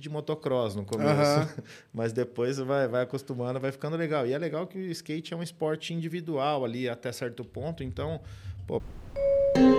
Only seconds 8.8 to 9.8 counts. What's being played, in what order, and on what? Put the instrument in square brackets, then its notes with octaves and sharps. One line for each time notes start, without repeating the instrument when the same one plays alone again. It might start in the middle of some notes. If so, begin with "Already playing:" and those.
[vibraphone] C#5
[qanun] C4 [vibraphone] G#4 A#4 C5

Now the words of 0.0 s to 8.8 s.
de motocross no começo. Uhum. Mas depois vai, vai acostumando, vai ficando legal. E é legal que o skate é um esporte individual ali até certo ponto. Então, pô,